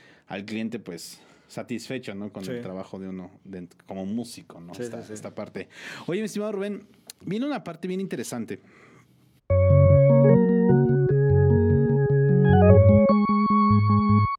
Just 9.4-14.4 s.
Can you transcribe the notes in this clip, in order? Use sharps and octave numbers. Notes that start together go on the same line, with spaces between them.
F#2 C#5
C#3
C#3
A#3
G#4
F#3 A#4
A#3
C#3 F#4
C#3
C#3 G#4
F#2
A#3
C#3
C#3
C#3
F#3
G#5
F#2 F#5
D#5
G#2 C#5
G#3
G#3 C#6
G#3
G#3
G#2
G#3
G#2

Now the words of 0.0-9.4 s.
al cliente pues satisfecho, ¿no? Con Sí. el trabajo de uno de- como músico, ¿no? Sí, esta, sí, sí. esta parte. Oye, mi estimado Rubén, viene una parte bien interesante.